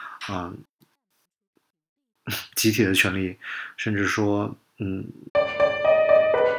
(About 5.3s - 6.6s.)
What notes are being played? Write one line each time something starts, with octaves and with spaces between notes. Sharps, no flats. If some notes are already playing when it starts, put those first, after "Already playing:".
D5
D5
D#5
D5
B4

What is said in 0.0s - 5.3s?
啊，集体的权利？甚至说，嗯，